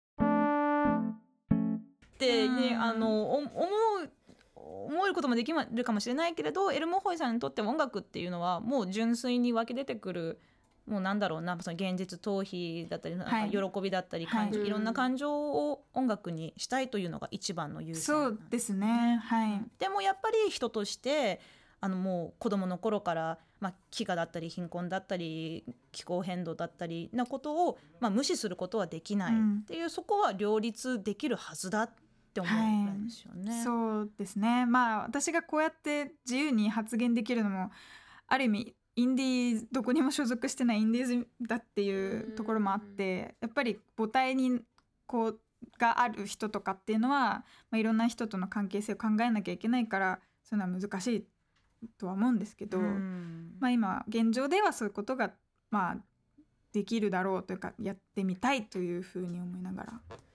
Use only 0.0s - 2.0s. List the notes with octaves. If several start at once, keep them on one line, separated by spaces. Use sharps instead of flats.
F3 A3 C4 D4
F3 A3 C4
F3 A3 C#4